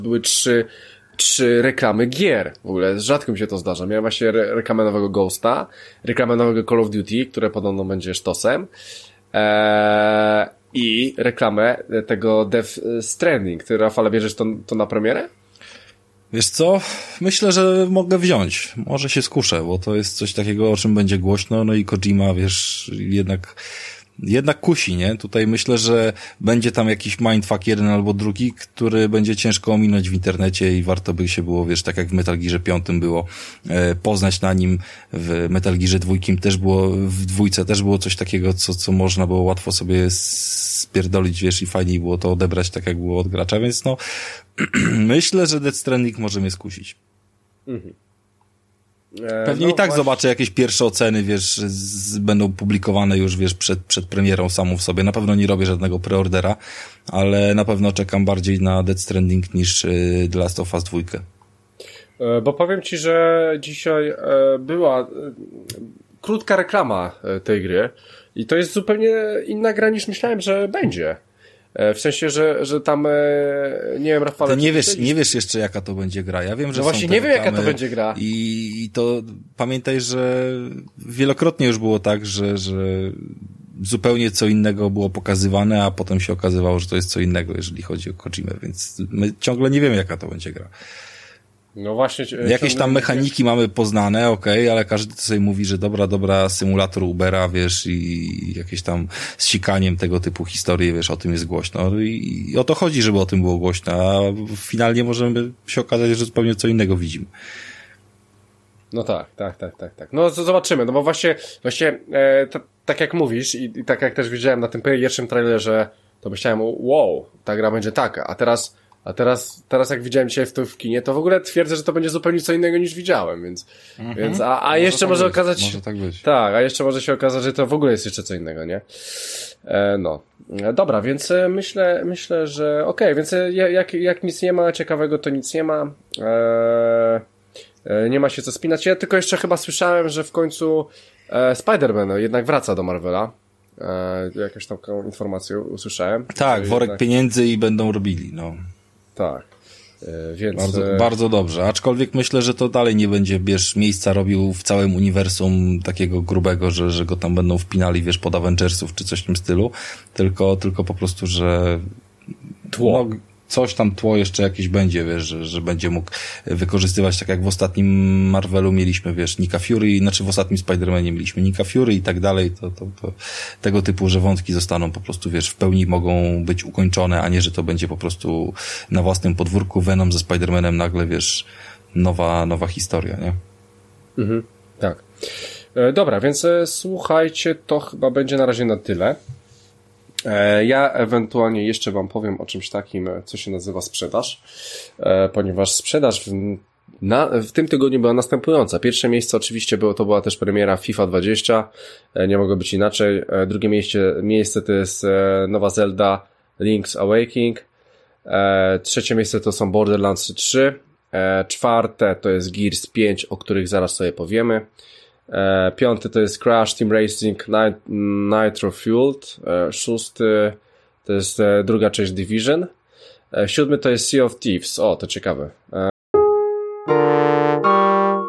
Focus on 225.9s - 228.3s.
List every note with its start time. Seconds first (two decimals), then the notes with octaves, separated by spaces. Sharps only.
226.14 G#4
226.88 D3 F4 A#4
227.64 G3 C#6 D#6 F6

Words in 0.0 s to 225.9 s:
były trzy, trzy reklamy gier. W ogóle rzadko mi się to zdarza. Miałem właśnie re reklamę nowego Ghosta, reklamę nowego Call of Duty, które podobno będzie sztosem eee, i reklamę tego Death Stranding. Ty, Rafale, bierzesz to, to na premierę? Wiesz co? Myślę, że mogę wziąć. Może się skuszę, bo to jest coś takiego, o czym będzie głośno, no i Kojima, wiesz, jednak, jednak kusi, nie? Tutaj myślę, że będzie tam jakiś mindfuck jeden albo drugi, który będzie ciężko ominąć w internecie i warto by się było, wiesz, tak jak w Metal Gearze było, e, poznać na nim, w Metal Gearze też było, w dwójce też było coś takiego, co, co można było łatwo sobie spierdolić, wiesz, i fajniej było to odebrać tak, jak było od gracza, więc no, myślę, że Death Stranding może mnie skusić. E, Pewnie no i tak właśnie. zobaczę jakieś pierwsze oceny, wiesz, z, będą publikowane już, wiesz, przed, przed premierą samą w sobie. Na pewno nie robię żadnego preordera, ale na pewno czekam bardziej na Death Stranding niż y, The Last of Us 2. E, Bo powiem ci, że dzisiaj e, była e, krótka reklama e, tej gry i to jest zupełnie inna gra niż myślałem, że będzie. E, w sensie, że, że tam, e, nie wiem, Rafał... To nie wiesz, nie wiesz jeszcze jaka to będzie gra. Ja wiem, że No właśnie nie wiem jaka to będzie gra. I, I to pamiętaj, że wielokrotnie już było tak, że, że zupełnie co innego było pokazywane, a potem się okazywało, że to jest co innego, jeżeli chodzi o Kojimę, więc my ciągle nie wiemy jaka to będzie gra. No właśnie. Jakieś tam mechaniki mamy poznane, okej, okay, ale każdy sobie mówi, że dobra, dobra, symulator Ubera, wiesz, i jakieś tam z sikaniem tego typu historii, wiesz, o tym jest głośno. I, I o to chodzi, żeby o tym było głośno, a finalnie możemy się okazać, że zupełnie co innego widzimy. No tak, tak, tak, tak, tak. No zobaczymy, no bo właśnie, właśnie e, tak jak mówisz i, i, tak jak też widziałem na tym pierwszym trailerze, to myślałem, wow, ta gra będzie taka, a teraz a teraz, teraz jak widziałem dzisiaj w, to w kinie, to w ogóle twierdzę, że to będzie zupełnie co innego niż widziałem, więc, mhm. więc a, a może jeszcze tak może być. okazać może tak, być. tak, a jeszcze może się okazać, że to w ogóle jest jeszcze co innego, nie? E, no. E, dobra, więc e, myślę, myślę, że okej, okay, więc e, jak, jak nic nie ma ciekawego, to nic nie ma. E, nie ma się co spinać. Ja tylko jeszcze chyba słyszałem, że w końcu e, Spider-Man jednak wraca do Marvela. E, jakąś taką informację usłyszałem. Tak, worek jednak... pieniędzy i będą robili, no. Tak. E, więc... Bardzo, e, bardzo dobrze. Aczkolwiek myślę, że to dalej nie będzie, wiesz, miejsca robił w całym uniwersum takiego grubego, że, że go tam będą wpinali, wiesz, pod Avengersów czy coś w tym stylu. Tylko, tylko po prostu, że tło. No, coś tam tło jeszcze jakieś będzie, wiesz, że, że będzie mógł wykorzystywać, tak jak w ostatnim Marvelu mieliśmy, wiesz, Nika Fury, znaczy w ostatnim Spider-Manie mieliśmy Nika Fury i tak dalej, to, to, to tego typu, że wątki zostaną po prostu, wiesz, w pełni mogą być ukończone, a nie, że to będzie po prostu na własnym podwórku Venom ze Spider-Manem nagle, wiesz, nowa, nowa historia, nie? Mhm, tak. E, dobra, więc e, słuchajcie, to chyba będzie na razie na tyle. E, ja ewentualnie jeszcze Wam powiem o czymś takim, e, co się nazywa sprzedaż, e, ponieważ sprzedaż w, na, w tym tygodniu była następująca. Pierwsze miejsce oczywiście było, to była też premiera FIFA 20, nie mogło być inaczej. Drugie miejsce, miejsce to jest nowa Zelda Link's Awakening. Trzecie miejsce to są Borderlands 3. Czwarte to jest Gears 5, o których zaraz sobie powiemy. E, piąty to jest Crash Team Racing Nitro Fueled. E, szósty to jest e, druga część Division. Siódmy to jest Sea of Thieves. O, to ciekawe.